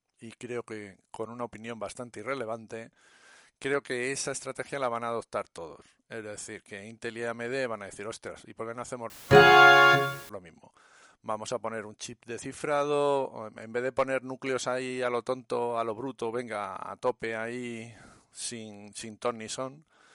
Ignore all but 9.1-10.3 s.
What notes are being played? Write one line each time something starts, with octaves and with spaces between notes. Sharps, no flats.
C#3 F4 G#4 C#5 F5 F#5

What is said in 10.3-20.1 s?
lo mismo? Vamos a poner un chip de cifrado, en vez de poner núcleos ahí a lo tonto, a lo bruto, venga, a tope ahí, sin, sin ton ni son,